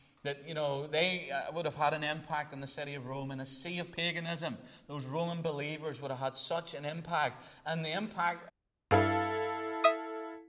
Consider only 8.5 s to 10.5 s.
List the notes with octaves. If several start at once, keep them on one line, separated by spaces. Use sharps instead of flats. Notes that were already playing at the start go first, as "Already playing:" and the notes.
G2 E4 A4 F5
E5 D#6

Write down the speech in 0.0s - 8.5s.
that you know they uh, would have had an impact in the city of Rome in a sea of paganism. Those Roman believers would have had such an impact, and the impact